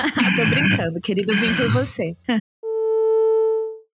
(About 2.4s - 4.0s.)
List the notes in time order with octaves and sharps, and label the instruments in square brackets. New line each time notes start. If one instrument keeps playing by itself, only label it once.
[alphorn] A4